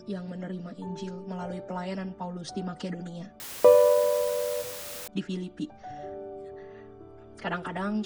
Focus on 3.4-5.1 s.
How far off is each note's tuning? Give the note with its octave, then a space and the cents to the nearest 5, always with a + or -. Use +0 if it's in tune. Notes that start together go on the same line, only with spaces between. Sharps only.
B4 +0 D5 +0